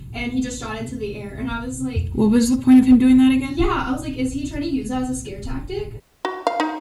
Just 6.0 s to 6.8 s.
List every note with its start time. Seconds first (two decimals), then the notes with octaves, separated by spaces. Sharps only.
6.25 F#4
6.47 F5
6.60 D#4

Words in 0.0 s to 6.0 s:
and he just shot into the air. And I was like, What was the point of him doing that again? yeah, I was like, is he trying to use that as a scare tactic?